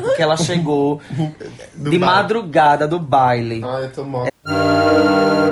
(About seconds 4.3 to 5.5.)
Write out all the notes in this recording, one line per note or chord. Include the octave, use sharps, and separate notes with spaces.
G2 D#3 F6